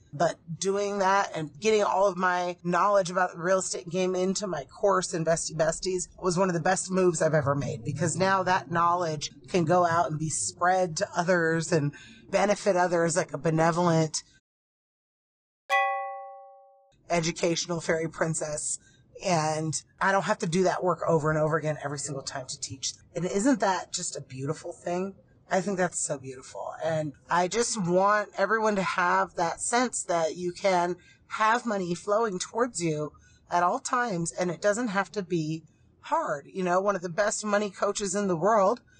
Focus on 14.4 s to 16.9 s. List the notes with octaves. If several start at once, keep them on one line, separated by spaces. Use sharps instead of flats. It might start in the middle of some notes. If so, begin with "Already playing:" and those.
C#5 G5 C#6 B6 D#7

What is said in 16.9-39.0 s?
educational fairy princess. And I don't have to do that work over and over again every single time to teach. And isn't that just a beautiful thing? I think that's so beautiful. And I just want everyone to have that sense that you can have money flowing towards you at all times and it doesn't have to be hard. You know, one of the best money coaches in the world,